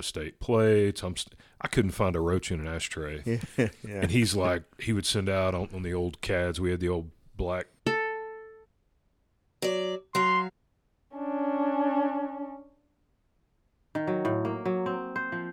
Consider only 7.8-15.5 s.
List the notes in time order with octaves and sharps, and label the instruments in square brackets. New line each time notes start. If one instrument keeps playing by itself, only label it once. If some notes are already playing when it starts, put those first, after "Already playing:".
[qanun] A4
[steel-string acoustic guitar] F#3 D5
[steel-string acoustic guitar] F#3 F5 [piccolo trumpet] C6
[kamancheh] C#4 D4
[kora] D#3
F#3
A2
A#3
F#3
C4
C5
F3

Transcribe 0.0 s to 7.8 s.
of state plates. I'm st- I couldn't find a roach in an ashtray. yeah. And he's like, he would send out on, on the old CADs. We had the old black